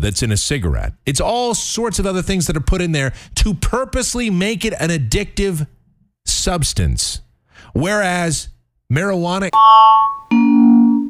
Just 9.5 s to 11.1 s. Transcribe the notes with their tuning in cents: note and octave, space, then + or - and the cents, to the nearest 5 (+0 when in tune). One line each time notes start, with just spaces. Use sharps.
A5 +0 C#6 +0
A#3 +10 D4 -45